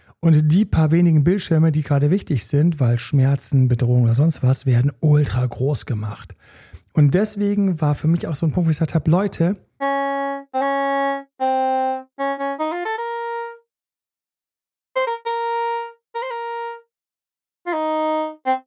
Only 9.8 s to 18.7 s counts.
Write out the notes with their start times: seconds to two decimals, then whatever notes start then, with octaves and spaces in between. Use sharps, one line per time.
9.81 C#4
10.54 C4
10.61 C#4
11.40 C4
12.19 C#4
12.39 C#4
12.60 D#4
12.72 F4
12.85 A4
12.98 A#4
14.96 C5
15.07 A#4
15.26 A#4
16.15 A#4
16.22 C5
16.31 A#4
17.67 F4
17.73 D#4
18.46 C4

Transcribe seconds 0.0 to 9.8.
und die paar wenigen Bildschirme, die gerade wichtig sind, weil Schmerzen, Bedrohung oder sonst was, werden ultra groß gemacht. Und deswegen war für mich auch so ein Punkt, wo ich gesagt habe, Leute,